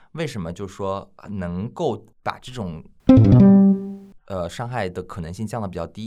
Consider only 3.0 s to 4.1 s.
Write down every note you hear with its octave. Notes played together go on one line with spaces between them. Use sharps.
C4
A2
G2
B2
G3